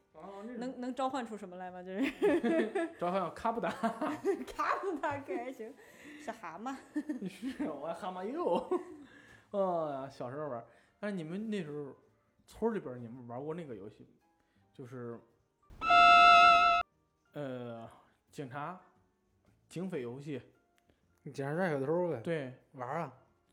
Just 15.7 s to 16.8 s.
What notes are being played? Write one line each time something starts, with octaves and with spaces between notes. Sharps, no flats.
F5 E6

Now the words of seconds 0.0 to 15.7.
啊，能能召唤出什么来吗？就是？召唤卡布达，卡布达可还行，小蛤蟆。是 我蛤蟆又，哎呀，小时候玩儿，但是你们那时候村儿里边儿你们玩过那个游戏，就是